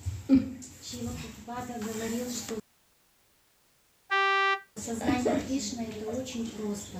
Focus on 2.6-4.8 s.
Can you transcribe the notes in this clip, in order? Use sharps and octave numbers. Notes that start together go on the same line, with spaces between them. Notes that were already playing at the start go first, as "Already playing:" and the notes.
G4